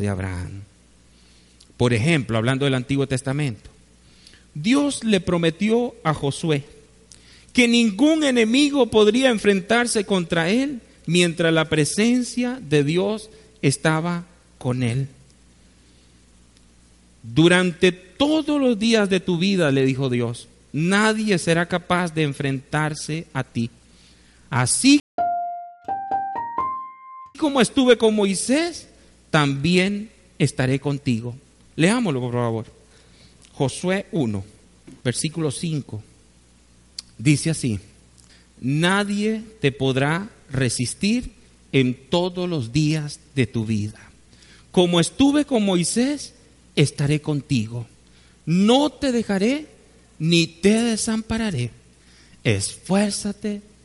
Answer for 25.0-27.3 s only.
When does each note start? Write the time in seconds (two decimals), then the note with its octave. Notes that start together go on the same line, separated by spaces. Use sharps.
25.18 F5
25.88 G5
26.11 G5
26.36 A#5
26.58 C6